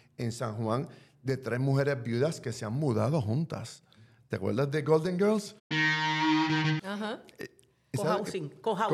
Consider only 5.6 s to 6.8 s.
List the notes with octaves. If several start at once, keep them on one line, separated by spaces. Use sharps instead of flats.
D#3
D#3
D#3